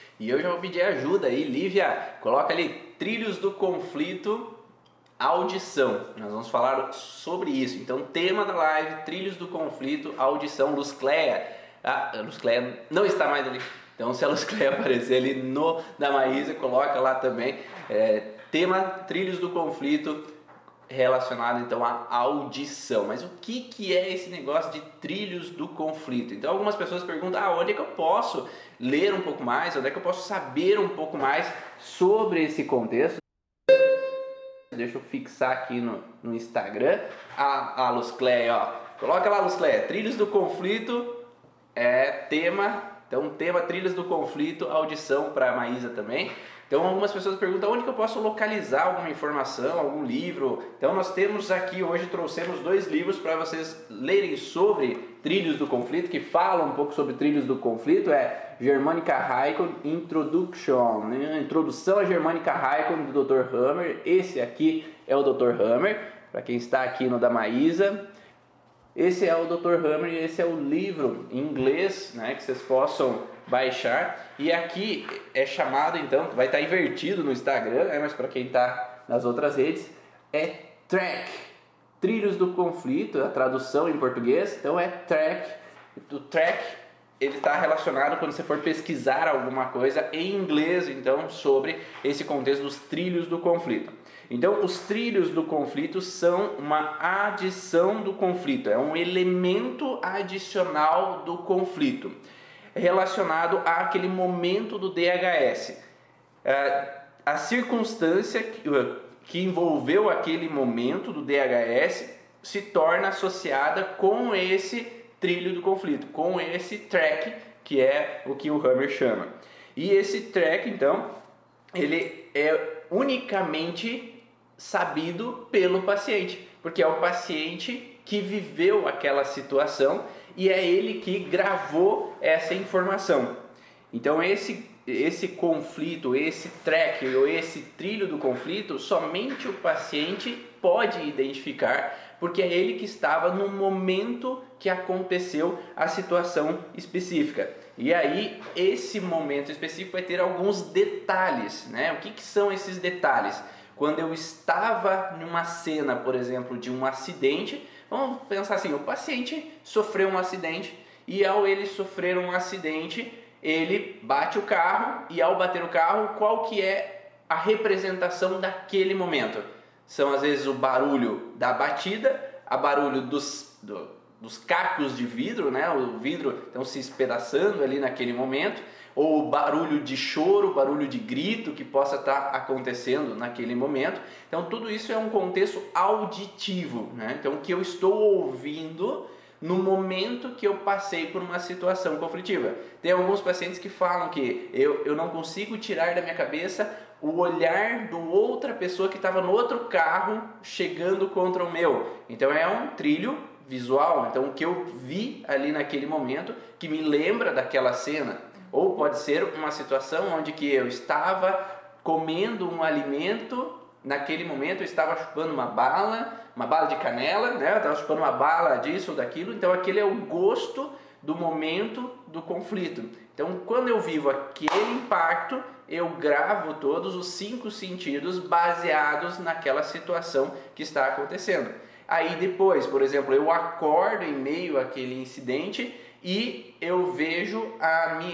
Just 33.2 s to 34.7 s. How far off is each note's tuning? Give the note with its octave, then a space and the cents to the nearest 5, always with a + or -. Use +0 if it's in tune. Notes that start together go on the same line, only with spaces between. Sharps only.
C5 +20